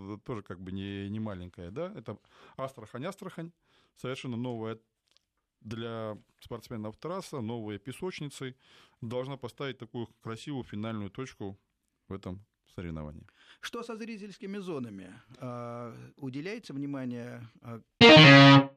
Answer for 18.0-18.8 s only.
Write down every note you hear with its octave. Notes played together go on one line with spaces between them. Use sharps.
A#3
D#4
D#3
C#3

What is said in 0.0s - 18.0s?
тоже как бы не, не маленькая, да, это Астрахань-Астрахань, совершенно новая для спортсменов трасса, новые песочницы, должна поставить такую красивую финальную точку в этом соревновании. Что со зрительскими зонами? А, уделяется внимание а,